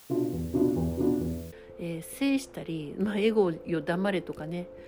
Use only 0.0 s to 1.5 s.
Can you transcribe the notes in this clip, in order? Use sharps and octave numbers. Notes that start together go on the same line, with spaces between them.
B2 B3 D4 F4
E2
B2 B3 D4 F4
E2
B2 B3 D4 F4
E2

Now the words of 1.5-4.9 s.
えー、制したり、まあ、エゴよ黙れとかね、